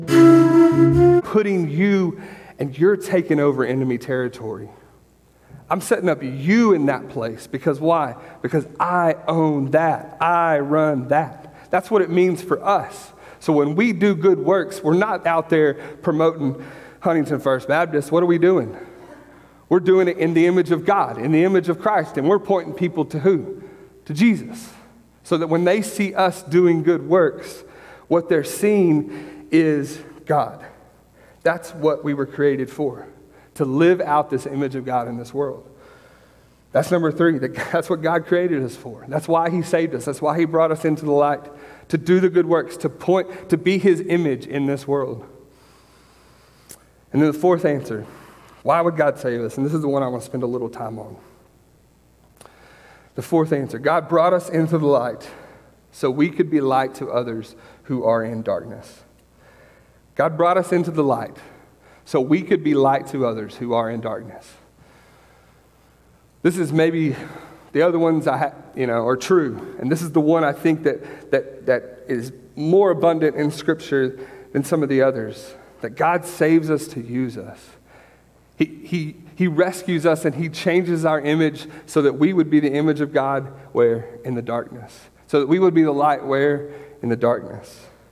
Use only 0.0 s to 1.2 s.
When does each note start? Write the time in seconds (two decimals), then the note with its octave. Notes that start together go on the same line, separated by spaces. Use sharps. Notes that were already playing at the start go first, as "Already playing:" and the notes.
Already playing: E3
0.08 C#3 E4
0.29 D#4
0.50 D#4
0.72 C#3
0.92 D2 F4